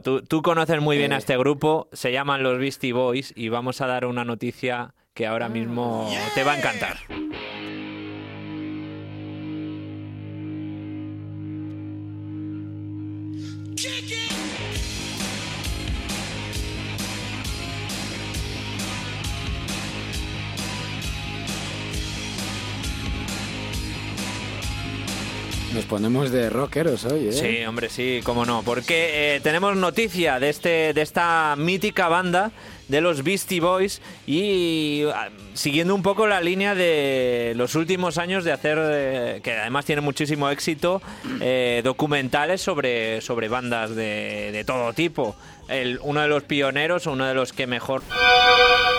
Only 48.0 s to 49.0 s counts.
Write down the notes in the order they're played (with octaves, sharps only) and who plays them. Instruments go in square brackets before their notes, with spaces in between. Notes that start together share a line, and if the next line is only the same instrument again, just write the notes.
[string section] B4 F#5 D6 D#6 F#6 G6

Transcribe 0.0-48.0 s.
Tú, tú conoces muy bien a Eh. este grupo. Se llaman los Beastie Boys y vamos a dar una noticia que ahora mismo te va a encantar. Nos ponemos de rockeros hoy, ¿eh? Sí, hombre, sí, cómo no. Porque eh, tenemos noticia de, este, de esta mítica banda de los Beastie Boys y ah, siguiendo un poco la línea de los últimos años de hacer, eh, que además tiene muchísimo éxito, eh, documentales sobre, sobre bandas de, de todo tipo. El- uno de los pioneros, uno de los que mejor